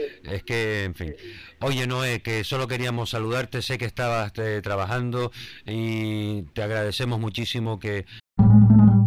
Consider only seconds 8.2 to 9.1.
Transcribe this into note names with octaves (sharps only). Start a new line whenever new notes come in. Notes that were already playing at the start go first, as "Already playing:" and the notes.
A2 G3
G#3
G3
A3
G#3
G3